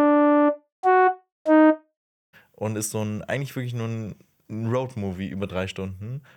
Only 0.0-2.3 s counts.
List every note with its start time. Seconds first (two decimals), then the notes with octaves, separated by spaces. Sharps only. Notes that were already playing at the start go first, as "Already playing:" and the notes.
Already playing: D4
0.85 F#4
1.48 D#4